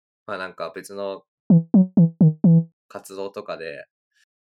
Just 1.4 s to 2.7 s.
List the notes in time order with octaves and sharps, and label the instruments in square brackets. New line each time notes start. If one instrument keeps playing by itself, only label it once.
[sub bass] E3
F#3
E3
D#3
E3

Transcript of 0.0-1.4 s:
まあなんか別の